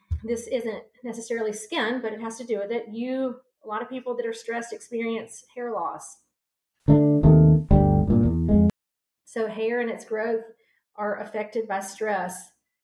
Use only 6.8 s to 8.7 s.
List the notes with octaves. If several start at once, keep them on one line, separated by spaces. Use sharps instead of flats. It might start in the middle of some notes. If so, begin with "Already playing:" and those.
D3 A3 D4
D#2 C3 D#3 A3
G1 D2 G3
G2 A#2
E2
F2 G#3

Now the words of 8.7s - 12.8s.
So, hair and its growth are affected by stress